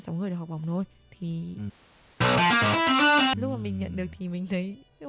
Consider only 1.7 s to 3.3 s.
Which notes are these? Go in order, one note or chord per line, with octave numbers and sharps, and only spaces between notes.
B1
F3
A#3
G#2
E4
C4
D4
C4